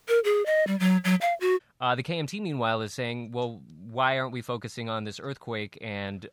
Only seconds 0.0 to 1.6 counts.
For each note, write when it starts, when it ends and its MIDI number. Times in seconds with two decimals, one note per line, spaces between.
0.08 0.20 70
0.24 0.44 68
0.46 0.66 75
0.67 0.78 55
0.80 0.97 54
1.04 1.15 54
1.21 1.34 77
1.41 1.55 66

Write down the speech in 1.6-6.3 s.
Uh, the KMT, meanwhile, is saying, well, why aren't we focusing on this earthquake and